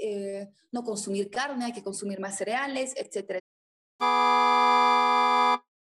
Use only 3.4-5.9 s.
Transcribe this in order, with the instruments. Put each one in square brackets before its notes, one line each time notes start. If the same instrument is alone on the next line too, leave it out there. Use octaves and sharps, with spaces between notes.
[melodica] B3 G#4 D6